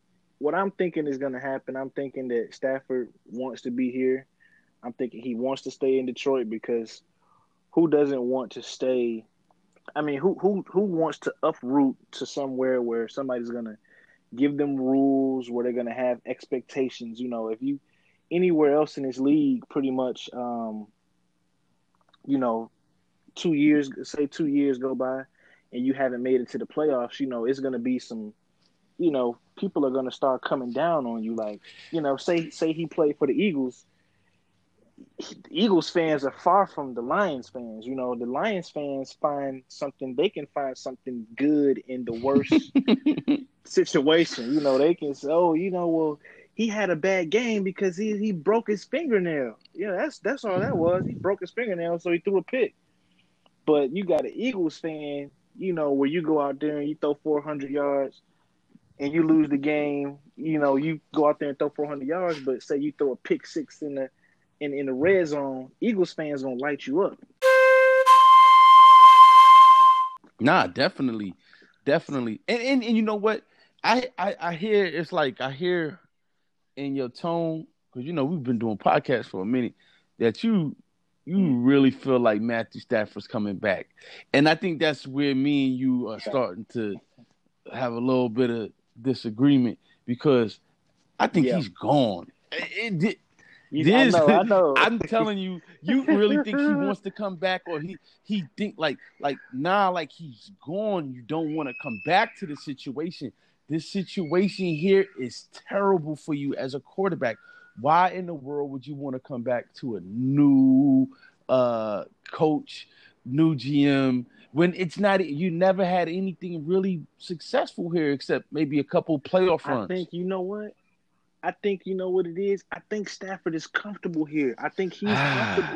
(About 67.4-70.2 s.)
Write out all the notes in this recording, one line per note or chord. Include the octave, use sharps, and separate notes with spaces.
C5
C6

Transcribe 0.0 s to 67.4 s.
what I'm thinking is going to happen, I'm thinking that Stafford wants to be here. I'm thinking he wants to stay in Detroit because who doesn't want to stay? I mean, who who who wants to uproot to somewhere where somebody's going to give them rules where they're going to have expectations. You know, if you anywhere else in this league, pretty much, um, you know, two years, say two years go by, and you haven't made it to the playoffs, you know, it's going to be some, you know, people are going to start coming down on you. Like, you know, say say he played for the Eagles. Eagles fans are far from the Lions fans. You know, the Lions fans find something they can find something good in the worst situation. You know, they can say, "Oh, you know, well, he had a bad game because he he broke his fingernail." Yeah, that's that's all that was. He broke his fingernail, so he threw a pick. But you got an Eagles fan, you know, where you go out there and you throw 400 yards and you lose the game. You know, you go out there and throw 400 yards, but say you throw a pick six in the in in the red zone, Eagles fans gonna light you up.